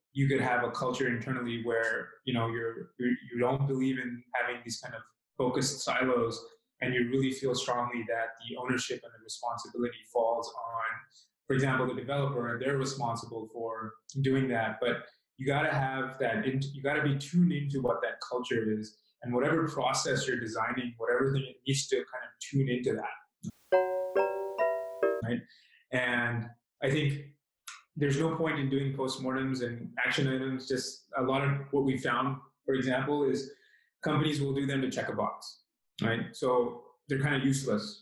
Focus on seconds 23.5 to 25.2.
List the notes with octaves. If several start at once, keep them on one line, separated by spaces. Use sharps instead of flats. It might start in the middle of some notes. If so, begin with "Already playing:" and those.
F#4 C#5 F#5 A#5
G4 B4 D5 G5 A#5
B4 E5 B5
E4 G4 A#4 D5